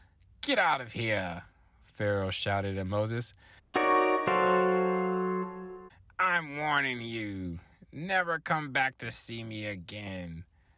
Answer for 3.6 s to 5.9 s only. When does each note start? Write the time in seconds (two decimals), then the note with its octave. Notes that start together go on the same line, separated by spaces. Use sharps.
3.76 D#4 F#4 A#4 C#5 D5
4.27 F#3 F#4 A4 C5 F5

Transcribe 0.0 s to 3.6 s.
Get out of here! Pharaoh shouted at Moses.